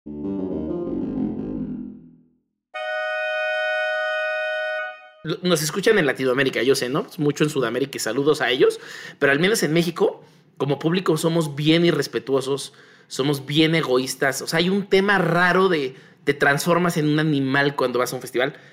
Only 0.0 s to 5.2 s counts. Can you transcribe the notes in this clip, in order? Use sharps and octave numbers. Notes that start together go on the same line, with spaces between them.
D2
G2
F#2
D#2
F3
F#1
G#1
F1
G#1
E1
D#5 F#5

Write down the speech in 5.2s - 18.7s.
nos escuchan en Latinoamérica, yo sé, ¿no? Mucho en Sudamérica y saludos a ellos, pero al menos en México, como público somos bien irrespetuosos, somos bien egoístas. O sea, hay un tema raro de te transformas en un animal cuando vas a un festival